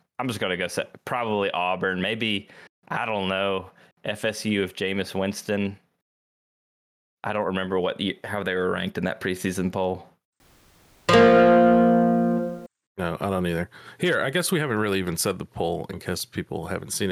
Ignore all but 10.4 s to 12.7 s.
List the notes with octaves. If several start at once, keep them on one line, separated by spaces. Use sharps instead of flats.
F3 A#3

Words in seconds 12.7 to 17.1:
No, I don't either. Here, I guess we haven't really even said the poll in case people haven't seen